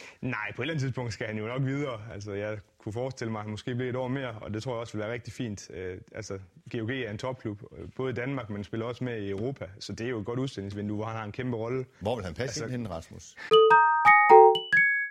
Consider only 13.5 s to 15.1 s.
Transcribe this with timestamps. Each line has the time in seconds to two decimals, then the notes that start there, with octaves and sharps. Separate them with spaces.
13.51 A4 D#6 F#7
13.70 A#5 D#6 G6
14.05 G#5 D#6 A#6 C#7
14.30 F#4 A4 G5 A#5
14.55 F#7
14.73 G#6 C#7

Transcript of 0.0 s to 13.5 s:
Nej, på et eller andet tidspunkt skal han jo nok videre. Altså, jeg kunne forestille mig, han måske bliver et år mere, og det tror jeg også vil være rigtig fint. Uh, altså, GOG er en topklub, øh, både i Danmark, men spiller også med i Europa, så det er jo et godt udstillingsvindue, hvor han har en kæmpe rolle. Hvor vil han passe altså, ind, Rasmus?